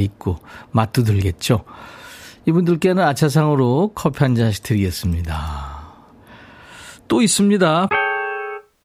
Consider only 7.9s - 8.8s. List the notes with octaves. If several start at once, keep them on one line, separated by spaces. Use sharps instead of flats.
G#4 A4 C#5 G5